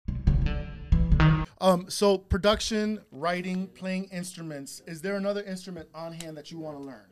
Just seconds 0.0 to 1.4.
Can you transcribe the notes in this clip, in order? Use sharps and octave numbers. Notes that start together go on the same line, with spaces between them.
C3
C#3
D#3
D3
E3
D3
D#3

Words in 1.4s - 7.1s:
Um, so production, writing, playing instruments. Is there another instrument on hand that you want to learn?